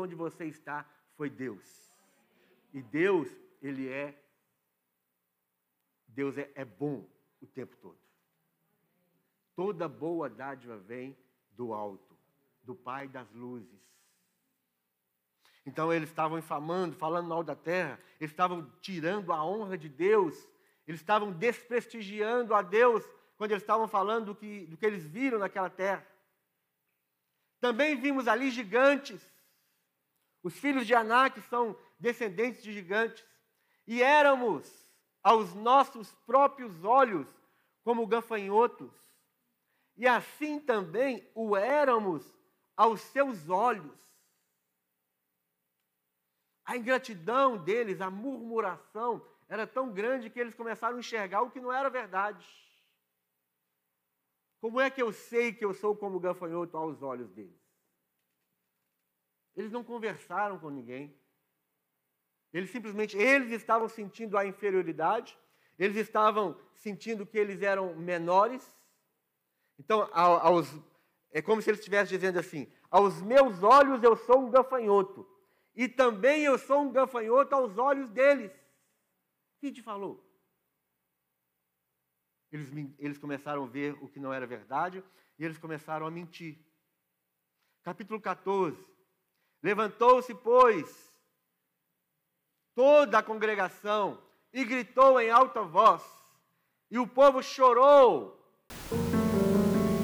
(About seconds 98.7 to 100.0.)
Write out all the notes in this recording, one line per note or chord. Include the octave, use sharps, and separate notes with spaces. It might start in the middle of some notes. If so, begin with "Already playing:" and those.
F#2 D3 F3 A#3
A3
G3
G#3
A3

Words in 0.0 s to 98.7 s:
onde você está foi Deus. E Deus, Ele é, Deus é, é bom o tempo todo. Toda boa dádiva vem do alto, do Pai das luzes. Então eles estavam infamando, falando mal da terra, eles estavam tirando a honra de Deus eles estavam desprestigiando a Deus quando eles estavam falando do que, do que eles viram naquela terra. Também vimos ali gigantes. Os filhos de Anak são descendentes de gigantes. E éramos, aos nossos próprios olhos, como gafanhotos. E assim também o éramos aos seus olhos. A ingratidão deles, a murmuração, era tão grande que eles começaram a enxergar o que não era verdade. Como é que eu sei que eu sou como gafanhoto aos olhos deles? Eles não conversaram com ninguém. Eles simplesmente, eles estavam sentindo a inferioridade, eles estavam sentindo que eles eram menores. Então, aos, é como se eles estivessem dizendo assim: aos meus olhos eu sou um gafanhoto, e também eu sou um gafanhoto aos olhos deles. Quem te falou? Eles, eles começaram a ver o que não era verdade e eles começaram a mentir. Capítulo 14. Levantou-se, pois, toda a congregação e gritou em alta voz, e o povo chorou